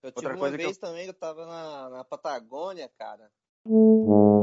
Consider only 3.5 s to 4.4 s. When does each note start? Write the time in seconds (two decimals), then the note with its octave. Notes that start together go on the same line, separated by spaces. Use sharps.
3.68 A3
4.06 G#2